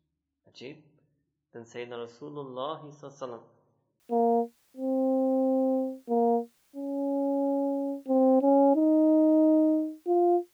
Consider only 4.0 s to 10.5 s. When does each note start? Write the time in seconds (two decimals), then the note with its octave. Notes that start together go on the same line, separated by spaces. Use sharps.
4.11 A#3
4.76 C4
6.09 A#3
6.76 C#4
8.08 C4
8.42 C#4
8.75 D#4
10.07 F4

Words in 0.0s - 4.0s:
Ajib. Then Sayyidina Rasulullah